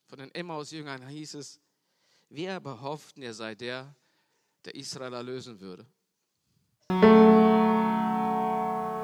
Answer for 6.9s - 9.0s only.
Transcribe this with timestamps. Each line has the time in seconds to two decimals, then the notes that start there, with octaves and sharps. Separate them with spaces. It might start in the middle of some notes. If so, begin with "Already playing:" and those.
Already playing: F#3
7.02 A3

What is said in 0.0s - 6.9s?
Von den Emmaus-Jüngern hieß es, wir aber hofften, er sei der, der Israel erlösen würde.